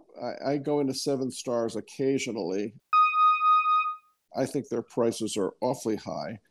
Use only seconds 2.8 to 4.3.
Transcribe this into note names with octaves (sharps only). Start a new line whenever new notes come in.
D#6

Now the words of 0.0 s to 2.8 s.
I, I, go into Seven Stars occasionally.